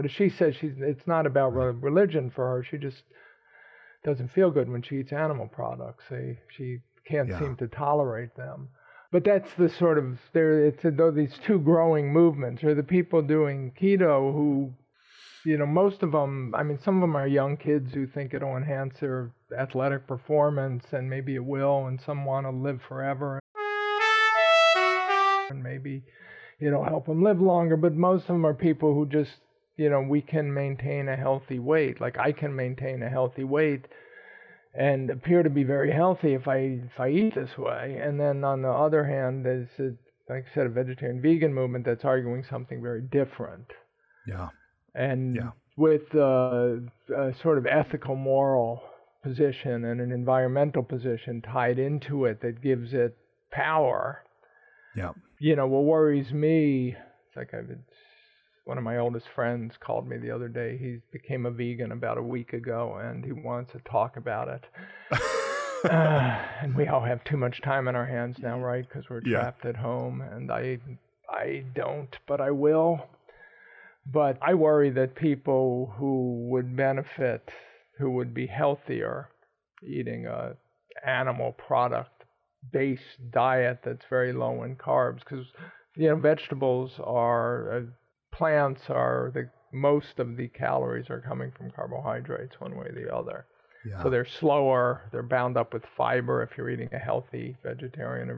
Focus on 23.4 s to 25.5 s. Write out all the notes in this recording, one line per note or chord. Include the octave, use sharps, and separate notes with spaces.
G#4
A4
E5
F#4
G4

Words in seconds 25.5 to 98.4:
and maybe it'll help them live longer. But most of them are people who just, you know, we can maintain a healthy weight. Like I can maintain a healthy weight and appear to be very healthy if I if I eat this way. And then on the other hand, there's a, like I said, a vegetarian vegan movement that's arguing something very different. Yeah. And Yeah. With uh, a sort of ethical, moral position and an environmental position tied into it that gives it power. Yeah. You know, what worries me, it's like I've one of my oldest friends called me the other day. He became a vegan about a week ago and he wants to talk about it. uh, and we all have too much time on our hands now, right? Because we're Yeah. trapped at home. And I, I don't, but I will. But I worry that people who would benefit, who would be healthier, eating a animal product based diet that's very low in carbs, because you know vegetables are uh, plants are the most of the calories are coming from carbohydrates one way or the other. Yeah. So they're slower, they're bound up with fiber if you're eating a healthy vegetarian or